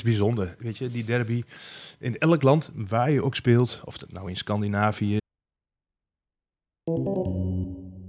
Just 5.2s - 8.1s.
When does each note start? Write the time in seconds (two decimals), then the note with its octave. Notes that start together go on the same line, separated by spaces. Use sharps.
6.87 E3
6.97 C3
7.06 G3
7.16 F#3
7.25 F#2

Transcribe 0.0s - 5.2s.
bijzonder, weet je, die derby. In elk land waar je ook speelt, of dat nou in Scandinavië